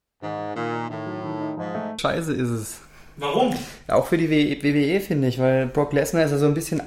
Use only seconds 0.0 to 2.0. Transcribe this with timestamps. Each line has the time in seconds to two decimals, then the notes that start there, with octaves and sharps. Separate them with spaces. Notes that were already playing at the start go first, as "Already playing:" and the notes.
0.22 G#2 D#3
0.38 D#3
0.55 A#2 D#3
0.73 D#4
0.90 A2 D#3
1.06 F#3
1.24 D#3
1.41 D#4
1.57 G#2 F3
1.75 A3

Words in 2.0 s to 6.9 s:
Scheiße ist es. Warum? Ja, auch für die WWE finde ich, weil Brock Lesnar ist ja so ein bisschen